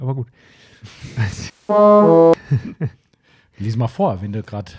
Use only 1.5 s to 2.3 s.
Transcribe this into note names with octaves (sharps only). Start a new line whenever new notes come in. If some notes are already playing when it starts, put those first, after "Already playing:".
G#3
E3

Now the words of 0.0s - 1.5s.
Aber gut.